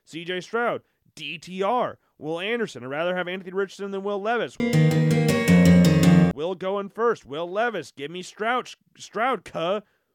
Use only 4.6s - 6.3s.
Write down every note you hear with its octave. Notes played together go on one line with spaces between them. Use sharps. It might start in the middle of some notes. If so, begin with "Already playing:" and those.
Already playing: A#3 B4
D#3
D#3
A#3
A#3 C#5
F2
F2
D#3
F2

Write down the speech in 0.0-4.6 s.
CJ Stroud. DTR. Will Anderson. I'd rather have Anthony Richardson than Will Levis.